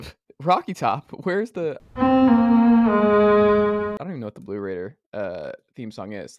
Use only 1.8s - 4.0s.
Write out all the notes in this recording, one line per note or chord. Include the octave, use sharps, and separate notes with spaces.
C4
A#3
G#3